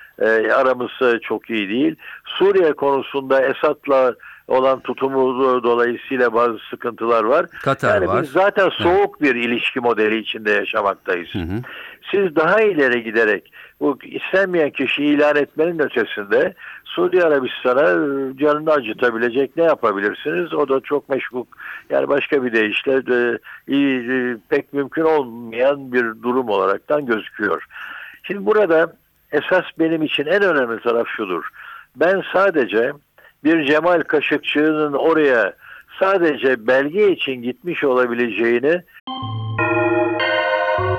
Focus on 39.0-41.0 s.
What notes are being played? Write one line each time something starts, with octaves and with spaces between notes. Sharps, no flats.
C4 C6
A2
E4 F4 A#4 D#5 G#5
C5 D#5 F5 A#5 C6 F#6
G2 F#4